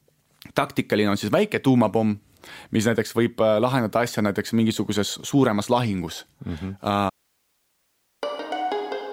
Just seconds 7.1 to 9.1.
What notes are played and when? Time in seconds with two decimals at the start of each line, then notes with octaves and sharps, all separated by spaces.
8.23 D5
8.39 D#4
8.52 F#5
8.72 G#4
8.92 C5